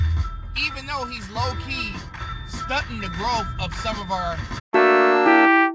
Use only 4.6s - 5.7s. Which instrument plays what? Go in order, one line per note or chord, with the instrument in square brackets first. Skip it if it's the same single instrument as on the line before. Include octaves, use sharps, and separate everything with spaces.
[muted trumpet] A3 [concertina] A#3 D4 E6 [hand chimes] F#4
[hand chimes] E4 [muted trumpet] G4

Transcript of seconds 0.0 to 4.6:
Even though he's low key stunting the growth of some of our